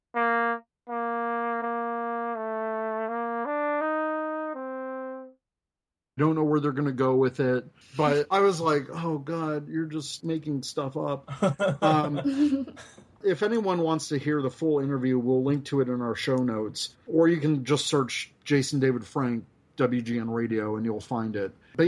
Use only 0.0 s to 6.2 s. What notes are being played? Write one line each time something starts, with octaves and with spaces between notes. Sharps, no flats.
A#3
A#3
A#3
A3
A#3
D4
D#4
C4